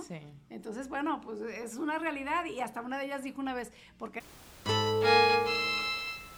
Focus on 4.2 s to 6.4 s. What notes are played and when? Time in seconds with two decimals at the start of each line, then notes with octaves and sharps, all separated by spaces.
4.66 G#2 A4 B5
5.01 A#3 G#5
5.46 C6 E6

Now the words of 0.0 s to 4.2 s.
Sí. Entonces, bueno, pues es una realidad y hasta una de ellas dijo una vez, porque